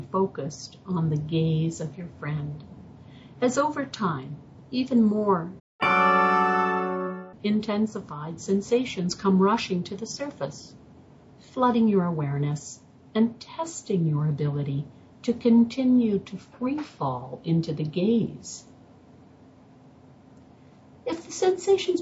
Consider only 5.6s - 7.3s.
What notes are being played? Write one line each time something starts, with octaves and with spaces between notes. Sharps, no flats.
G2 F#3 C#4 A4 D5 F#5 A5 D6